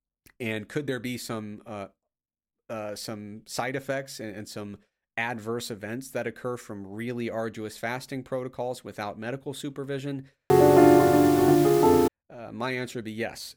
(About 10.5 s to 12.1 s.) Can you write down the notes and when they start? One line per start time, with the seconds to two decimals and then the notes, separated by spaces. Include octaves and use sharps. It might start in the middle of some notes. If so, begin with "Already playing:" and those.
Already playing: F#1 F3 F#4 G#4 A4
10.59 D4
10.77 D4 F4
11.00 F4
11.12 D4
11.38 F#4
11.47 D3 F4
11.65 G#4
11.83 F2 A4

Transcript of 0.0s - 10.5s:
And could there be some uh, uh, some side effects and, and some adverse events that occur from really arduous fasting protocols without medical supervision?